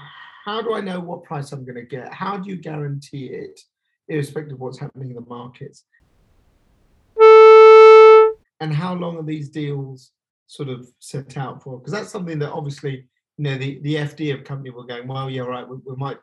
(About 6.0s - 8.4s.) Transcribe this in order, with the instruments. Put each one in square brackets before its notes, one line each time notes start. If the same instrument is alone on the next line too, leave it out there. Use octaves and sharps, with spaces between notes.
[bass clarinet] A4